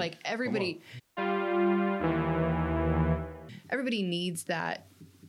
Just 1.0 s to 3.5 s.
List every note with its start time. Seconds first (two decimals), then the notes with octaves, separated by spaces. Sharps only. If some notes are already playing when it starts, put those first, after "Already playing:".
1.17 G3 F4
2.00 D#2 E3